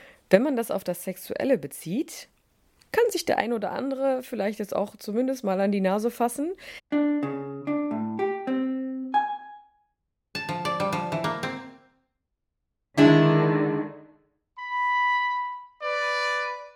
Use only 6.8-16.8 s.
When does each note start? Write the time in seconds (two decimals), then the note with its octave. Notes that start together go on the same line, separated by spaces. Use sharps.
6.92 D4
7.23 C#3
7.67 D4
7.91 A2
8.19 G4
8.47 C4
9.14 G#5
10.35 A5
10.49 F3
10.65 D5
10.80 G3
10.93 F3
11.12 E3
11.24 A#3
11.43 C4
12.97 D3 D#3 G#3 D4 E4
14.59 B5
15.81 B4 D5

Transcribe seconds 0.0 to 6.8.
wenn man das auf das Sexuelle bezieht, kann sich der ein oder andere vielleicht jetzt auch zumindest mal an die Nase fassen.